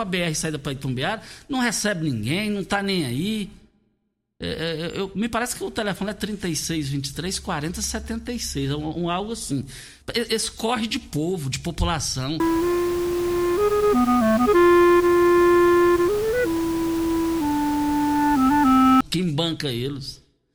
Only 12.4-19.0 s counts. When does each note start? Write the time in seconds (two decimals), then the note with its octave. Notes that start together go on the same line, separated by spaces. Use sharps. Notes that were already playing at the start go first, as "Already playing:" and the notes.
Already playing: E4
12.62 F4
13.58 G#4
13.70 G#4
13.82 G#4
13.94 B3
14.06 B3
14.22 A3
14.38 B3
14.47 G#4
14.54 F4
15.02 F4
15.98 F4
16.09 G#4
16.22 A4
16.34 B4
16.46 E4
17.41 D4
18.37 C4
18.51 D4
18.65 C4